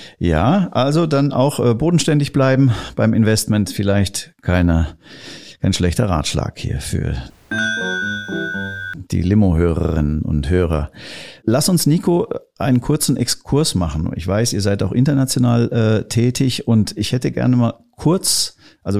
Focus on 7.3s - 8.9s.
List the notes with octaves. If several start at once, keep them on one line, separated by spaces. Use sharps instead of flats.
A2 G6
F#6
G6
F#3 A#3
G#2
E3 G3
G2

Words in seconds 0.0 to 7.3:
Ja, also dann auch äh, bodenständig bleiben beim Investment, vielleicht keine kein schlechter Ratschlag hier für